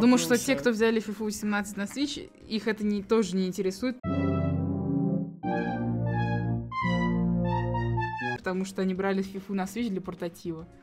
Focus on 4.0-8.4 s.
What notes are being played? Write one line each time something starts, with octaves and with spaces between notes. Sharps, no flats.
F#2 C#3 E3 G3 C4 E5
B1 A#2 F3 A#3 D4 G5
G#5
G5
A5
G#5
C6
A#1 A#2 F3 B5
A5
A#5
A#5
A5
A5
B2 G#5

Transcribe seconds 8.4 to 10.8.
потому что они брали FIFA на Switch для портатива.